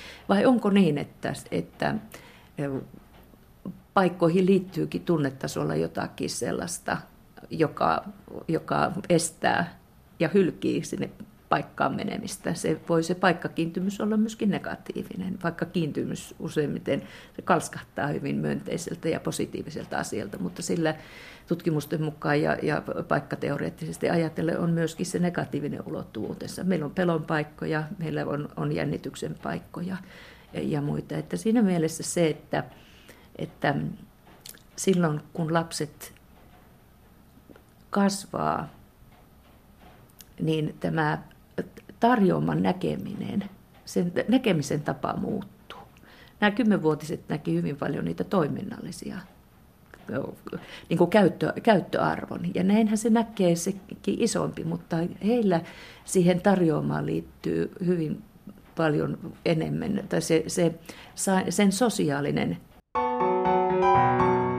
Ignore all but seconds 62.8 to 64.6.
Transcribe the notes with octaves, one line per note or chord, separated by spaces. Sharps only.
B3 A5 C#6
F#3 A5 C#6
F#3 F#5 A5
F#3
G5 B5
B2
F#2 A5 C#6